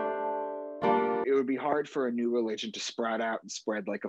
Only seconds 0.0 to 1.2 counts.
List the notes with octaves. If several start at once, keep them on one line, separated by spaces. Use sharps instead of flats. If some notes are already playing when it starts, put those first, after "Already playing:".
Already playing: A3 D4 G4 C5
G3 A#3 D4 F4